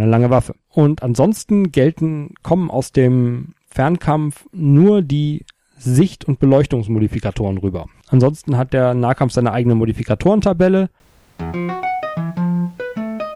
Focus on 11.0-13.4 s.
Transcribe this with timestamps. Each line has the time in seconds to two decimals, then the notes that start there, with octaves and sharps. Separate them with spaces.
11.39 E2
11.54 F3
11.69 F#4
11.83 F#5
12.03 D#5
12.17 E3
12.37 F3
12.80 B4
12.97 A3
13.20 D#5